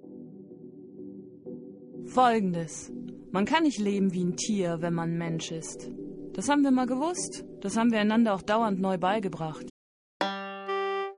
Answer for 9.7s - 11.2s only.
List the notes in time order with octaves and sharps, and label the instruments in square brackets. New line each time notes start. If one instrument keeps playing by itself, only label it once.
[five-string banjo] G3
[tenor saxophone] G4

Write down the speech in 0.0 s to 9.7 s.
Folgendes. Man kann nicht leben wie ein Tier, wenn man Mensch ist. Das haben wir mal gewusst. Das haben wir einander auch dauernd neu beigebracht,